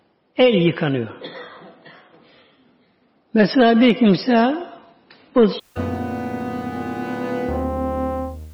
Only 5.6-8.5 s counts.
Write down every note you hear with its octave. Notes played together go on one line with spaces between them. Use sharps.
D1 F#2 A#2 B3
D#2 C4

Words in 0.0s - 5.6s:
el yıkanıyor. Mesela bir kimse bulaşık